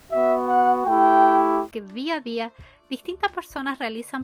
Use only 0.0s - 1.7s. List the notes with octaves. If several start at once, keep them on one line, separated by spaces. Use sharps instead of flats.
B3 F#4 E5
F#5
A3 E4 G4 G5